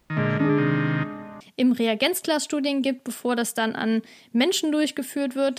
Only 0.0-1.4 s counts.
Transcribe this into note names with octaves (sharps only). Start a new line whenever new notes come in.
D#3
A#2 D3 G#3
D#3 D4 G#4
D3
C3 D#3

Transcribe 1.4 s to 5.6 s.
im Reagenzglas Studien gibt, bevor das dann an Menschen durchgeführt wird.